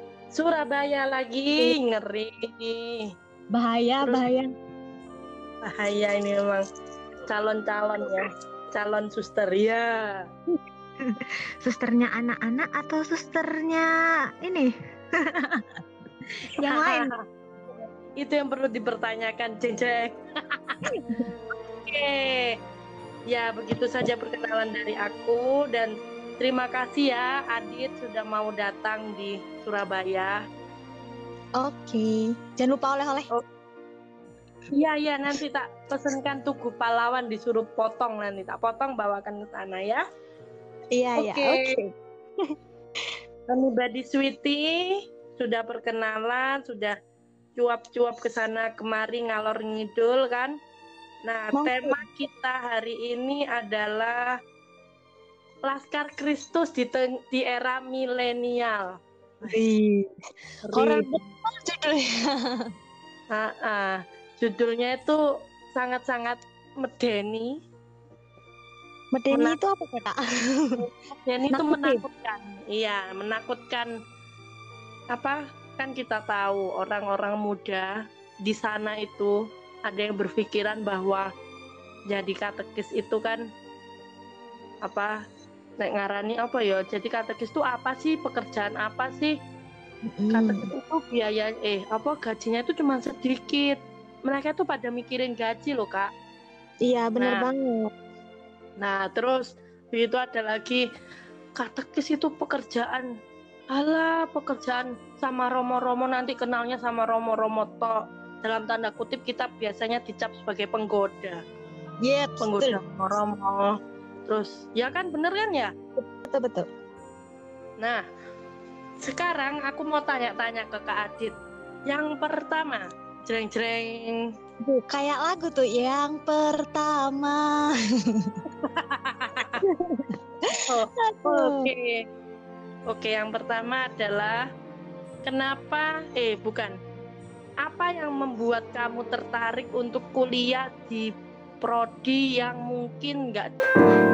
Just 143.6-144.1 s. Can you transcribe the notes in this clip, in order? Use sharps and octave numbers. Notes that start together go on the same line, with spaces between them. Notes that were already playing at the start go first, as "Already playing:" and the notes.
Already playing: C5
A2 F#3 A#3 D4